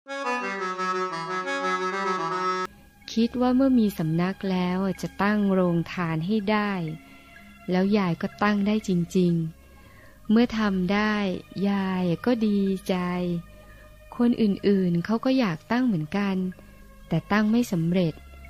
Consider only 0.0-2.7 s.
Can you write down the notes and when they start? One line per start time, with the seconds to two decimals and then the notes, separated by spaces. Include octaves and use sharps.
0.08 C#4
0.24 B3
0.42 G3
0.59 F#3
0.77 F#3
0.93 F#3
1.11 E3
1.28 F#3
1.45 C#4
1.63 F#3
1.80 F#3
1.92 G3
2.05 F#3
2.17 E3
2.30 F#3